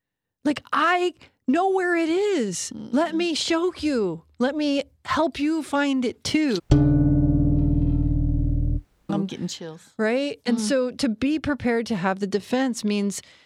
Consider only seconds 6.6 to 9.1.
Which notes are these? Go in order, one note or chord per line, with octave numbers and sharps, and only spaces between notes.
D#1 C#3 D4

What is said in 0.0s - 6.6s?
Like I know where it is. Mm-hmm. Let me show you. Let me help you find it too.